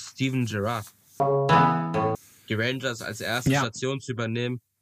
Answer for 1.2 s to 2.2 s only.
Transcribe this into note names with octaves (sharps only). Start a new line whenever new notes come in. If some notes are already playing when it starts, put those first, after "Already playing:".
Already playing: C#3
E3 B3
A2